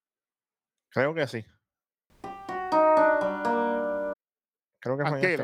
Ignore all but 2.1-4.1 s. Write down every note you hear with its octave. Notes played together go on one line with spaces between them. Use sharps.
G4
F#4
D#4
D4
G3
A#3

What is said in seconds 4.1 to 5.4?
Creo que fue en este Tranquilo.